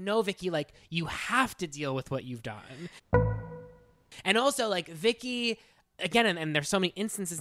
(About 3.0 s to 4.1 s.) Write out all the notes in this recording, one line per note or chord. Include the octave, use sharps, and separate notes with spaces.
A1 B4